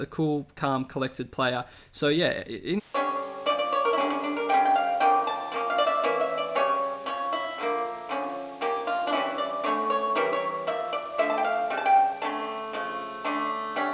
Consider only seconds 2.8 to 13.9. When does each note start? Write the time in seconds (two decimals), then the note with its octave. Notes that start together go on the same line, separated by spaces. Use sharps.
2.94 D3 G3 C#4 C#5
3.46 F3 C#4 D5
3.59 D5
3.72 C#5
3.85 A#4
3.93 E4
3.98 D3 G3 C#4 D4
4.10 C#4
4.24 D4
4.37 A#4
4.49 D3 G3 C#4 G5
4.65 G5
4.76 F5
5.00 D3 F3 A#3 C#4 G5
5.27 A5
5.52 F3 A#3 C#4
5.70 F5
5.78 D5
5.87 E5
6.03 E3 A#3 C#4 E5
6.21 E5
6.37 D5
6.55 C#3 G3 C#4 C#5
7.06 F3 C#4 C#5
7.33 E4
7.58 D3 F3 A#3
8.09 D3 F3 C#4
8.61 F3 A#3 C#4 G4
8.87 F4
9.07 D4
9.12 E3 G3 C#4 E4
9.38 D5
9.64 D3 A3 C#4 C#5
9.90 C#5
10.15 E3 G3 C#4 A#4
10.33 C#5
10.67 F3 A#3 E5
10.93 D5
11.18 D3 F3 A3 E5
11.30 A5
11.38 G5
11.44 F5
11.70 C#3 G3
11.77 A5
11.86 G5
12.22 D3 A3 C#4 A5
12.73 C#3 F3 A3
13.25 D3 A3 C#4 A5
13.76 D3 G3 C#4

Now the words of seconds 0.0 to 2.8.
the cool, calm, collected player. So, yeah, in